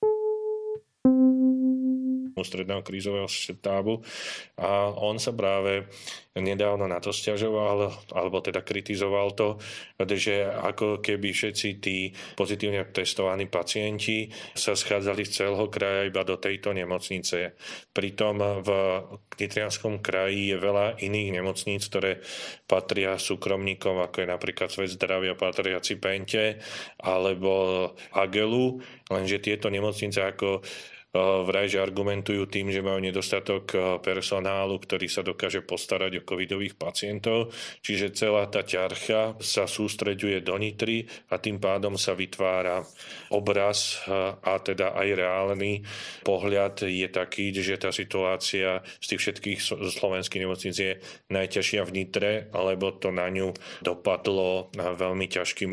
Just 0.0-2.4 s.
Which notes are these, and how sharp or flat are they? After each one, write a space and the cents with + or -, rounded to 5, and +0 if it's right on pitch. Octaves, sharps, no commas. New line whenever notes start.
A4 -40
C4 -15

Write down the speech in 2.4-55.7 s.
ústredného krízového štábu. A on sa práve nedávno na to stiažoval, alebo teda kritizoval to, že ako keby všetci tí pozitívne testovaní pacienti sa schádzali z celého kraja iba do tejto nemocnice. Pritom v Nitrianskom kraji je veľa iných nemocníc, ktoré patria súkromníkom, ako je napríklad Svet zdravia patriaci Pente alebo Agelu, lenže tieto nemocnice ako vraj, že argumentujú tým, že majú nedostatok personálu, ktorý sa dokáže postarať o covidových pacientov. Čiže celá tá ťarcha sa sústreďuje do Nitry a tým pádom sa vytvára obraz a teda aj reálny pohľad je taký, že tá situácia z tých všetkých slovenských nemocníc je najťažšia v Nitre, alebo to na ňu dopadlo veľmi ťažkým